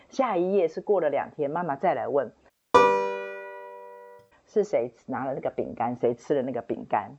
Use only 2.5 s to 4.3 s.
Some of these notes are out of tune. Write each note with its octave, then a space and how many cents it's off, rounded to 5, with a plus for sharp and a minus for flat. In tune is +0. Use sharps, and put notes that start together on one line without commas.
G3 +0 B4 -30 D6 +0